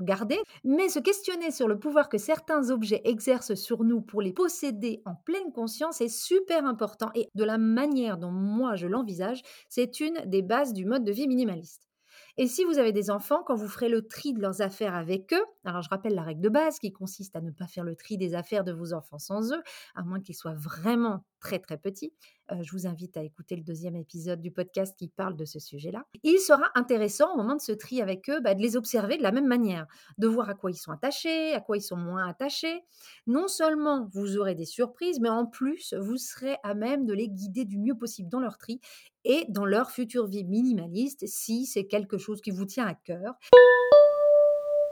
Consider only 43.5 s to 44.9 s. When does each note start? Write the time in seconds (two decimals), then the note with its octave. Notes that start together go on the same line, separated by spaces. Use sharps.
43.53 B4 A6
43.92 D5